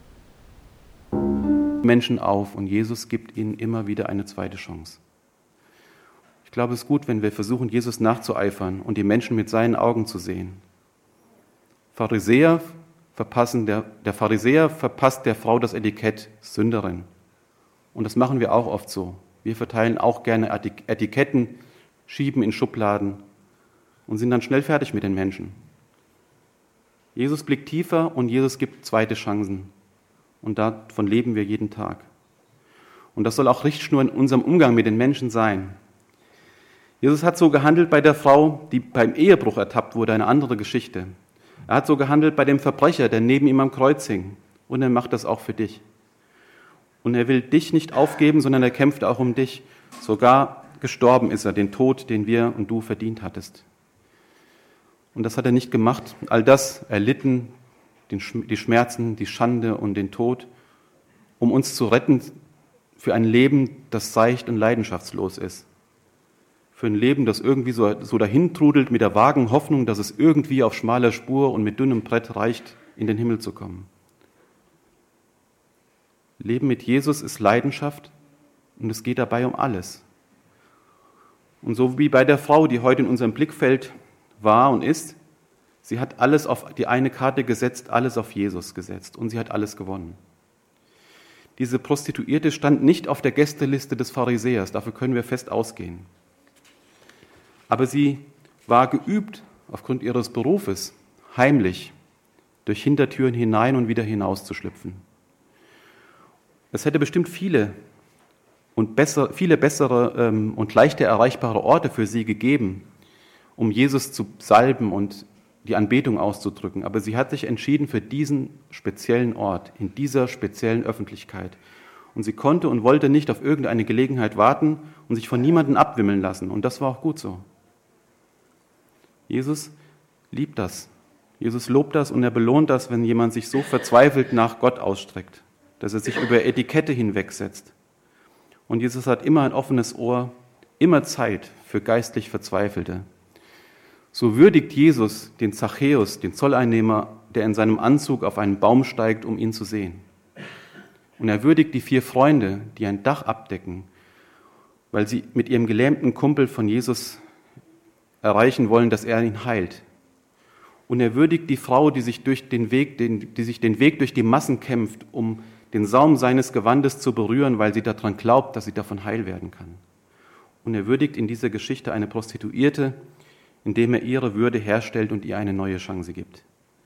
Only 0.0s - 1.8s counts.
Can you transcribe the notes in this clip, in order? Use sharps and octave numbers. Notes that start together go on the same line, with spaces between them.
C#2
D4